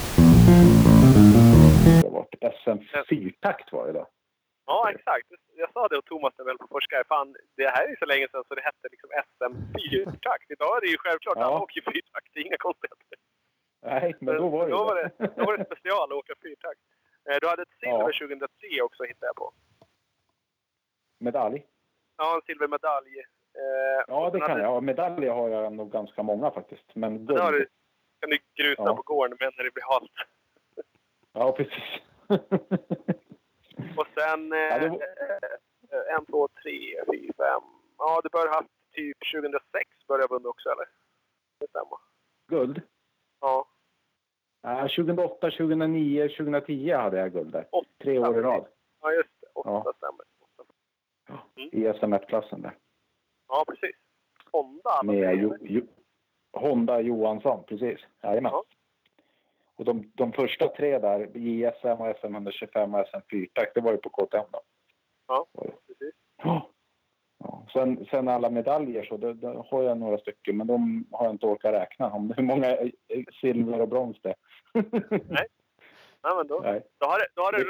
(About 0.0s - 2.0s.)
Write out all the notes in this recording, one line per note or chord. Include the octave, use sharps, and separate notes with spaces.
E2
A#1
F3
A1
A1
C3
G#2
A#2
D#2
E1
E3